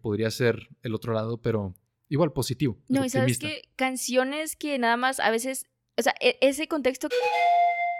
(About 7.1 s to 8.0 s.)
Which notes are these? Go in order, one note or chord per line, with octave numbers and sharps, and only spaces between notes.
B4
G#5
F5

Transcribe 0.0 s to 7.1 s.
podría ser el otro lado, pero igual positivo. No, y sabes que canciones que nada más a veces, o sea, e-, ese contexto